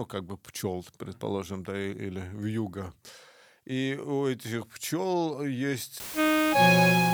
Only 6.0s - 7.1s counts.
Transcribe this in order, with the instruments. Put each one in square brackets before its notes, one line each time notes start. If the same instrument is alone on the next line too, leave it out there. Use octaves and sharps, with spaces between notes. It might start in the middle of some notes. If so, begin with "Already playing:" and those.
[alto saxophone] D#4
[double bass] B2 F3 [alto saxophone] C#5 [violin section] G#5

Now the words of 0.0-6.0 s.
как бы пчел, предположим, да, или вьюга. И у этих пчел есть